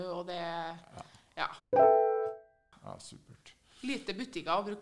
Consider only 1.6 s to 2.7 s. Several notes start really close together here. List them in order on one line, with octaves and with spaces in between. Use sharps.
B4 G5 E5 A4